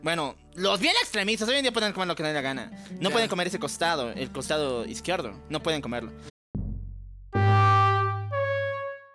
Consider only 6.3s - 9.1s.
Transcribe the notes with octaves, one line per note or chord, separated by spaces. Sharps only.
F#1
G#2 G4
C#5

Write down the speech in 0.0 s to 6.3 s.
Bueno, los bien extremistas hoy en día pueden comer lo que les dé la gana. No pueden comer ese costado, el costado izquierdo. No pueden comerlo.